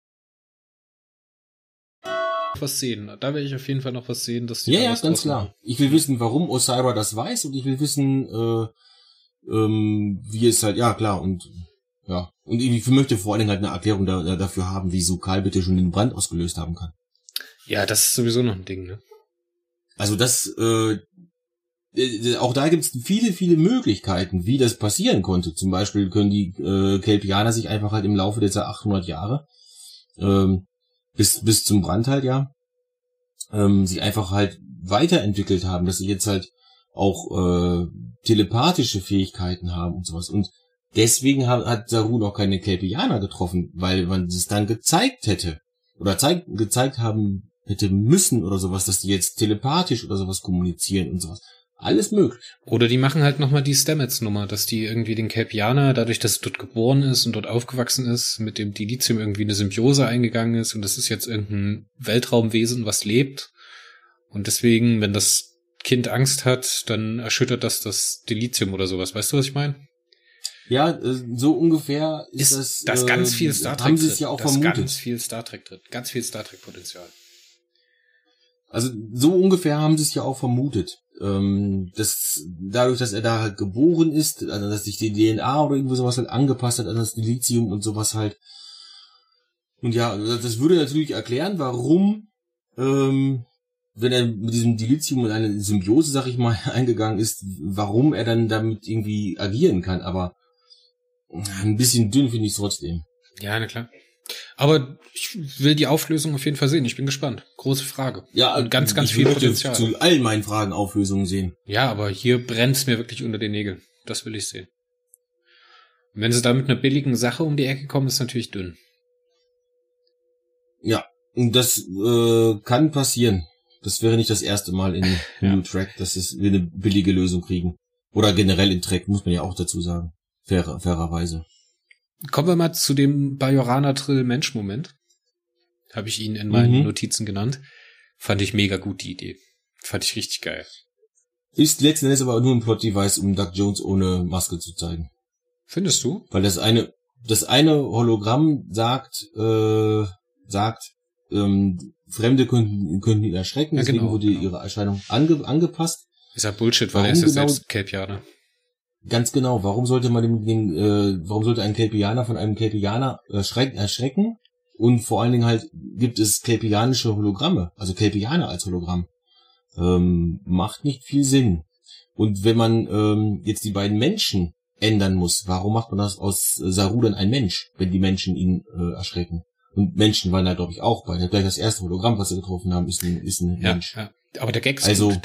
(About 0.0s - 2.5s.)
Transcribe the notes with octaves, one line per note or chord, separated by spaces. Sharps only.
F#4 E5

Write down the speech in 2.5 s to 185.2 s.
noch was sehen. Da will ich auf jeden Fall noch was sehen, dass die Ja, ja, ganz klar. Ich will wissen, warum Osira das weiß und ich will wissen, äh, ähm, wie es halt, ja klar, und ja. Und ich möchte vor allen Dingen halt eine Erklärung da, dafür haben, wie Sokal bitte schon den Brand ausgelöst haben kann. Ja, das ist sowieso noch ein Ding, ne? Also das, äh, äh auch da gibt es viele, viele Möglichkeiten, wie das passieren konnte. Zum Beispiel können die äh, Kelpianer sich einfach halt im Laufe dieser 800 Jahre ähm, bis bis zum Brand halt ja ähm, sich einfach halt weiterentwickelt haben, dass sie jetzt halt auch äh, telepathische Fähigkeiten haben und sowas. Und deswegen hat, hat Saru noch keine Kelpianer getroffen, weil man es dann gezeigt hätte oder zeig, gezeigt haben hätte müssen oder sowas, dass die jetzt telepathisch oder sowas kommunizieren und sowas. Alles möglich. Oder die machen halt nochmal die Stamets-Nummer, dass die irgendwie den Kelpianer, dadurch, dass er dort geboren ist und dort aufgewachsen ist, mit dem Dilithium irgendwie eine Symbiose eingegangen ist und das ist jetzt irgendein Weltraumwesen, was lebt. Und deswegen, wenn das Kind Angst hat, dann erschüttert das das Delizium oder sowas. Weißt du, was ich meine? Ja, äh, so ungefähr ist, ist das, das. das ganz äh, viel Star Trek. Haben sie es ja auch das vermutet. ganz viel Star Trek drin. Ganz viel Star Trek Potenzial. Also so ungefähr haben sie es ja auch vermutet. Ähm, dass dadurch, dass er da halt geboren ist, also dass sich die DNA oder irgendwo sowas halt angepasst hat an das Delizium und sowas halt. Und ja, das würde natürlich erklären, warum, ähm, wenn er mit diesem Delizium in eine Symbiose, sag ich mal, eingegangen ist, warum er dann damit irgendwie agieren kann. Aber ein bisschen dünn finde ich es trotzdem. Ja, na klar. Aber ich will die Auflösung auf jeden Fall sehen. Ich bin gespannt. Große Frage. Ja, Und ganz, ganz ich viel möchte Potenzial. zu allen meinen Fragen Auflösungen sehen. Ja, aber hier brennt's mir wirklich unter den Nägeln. Das will ich sehen. Und wenn sie da mit einer billigen Sache um die Ecke kommen, ist natürlich dünn. Ja, und das äh, kann passieren. Das wäre nicht das erste Mal in Ja. New Track, dass es wir eine billige Lösung kriegen. Oder generell in Track, muss man ja auch dazu sagen. Fairer, fairerweise. Kommen wir mal zu dem Bajorana-Trill-Mensch-Moment. Habe ich ihn in meinen Mhm. Notizen genannt. Fand ich mega gut, die Idee. Fand ich richtig geil. Ist letzten Endes aber nur ein Plot-Device, um Doug Jones ohne Maske zu zeigen. Findest du? Weil das eine, das eine Hologramm sagt, äh, sagt, ähm, Fremde könnten, könnten ihn erschrecken, Ja, deswegen genau, wurde genau. ihre Erscheinung ange, angepasst. Ist ja Bullshit, weil Warum er ist ja genau- selbst Kelpianer. Ganz genau. Warum sollte man den, den äh, warum sollte ein Kelpianer von einem Kelpianer erschreck, erschrecken? Und vor allen Dingen halt gibt es kelpianische Hologramme, also Kelpianer als Hologramm. Ähm, macht nicht viel Sinn. Und wenn man ähm, jetzt die beiden Menschen ändern muss, warum macht man das aus Saru dann ein Mensch, wenn die Menschen ihn äh, erschrecken? Und Menschen waren da, glaube ich, auch bei. Gleich das erste Hologramm, was sie getroffen haben, ist ein, ist ein Ja, Mensch. ja. Aber der Gag ist Also- gut.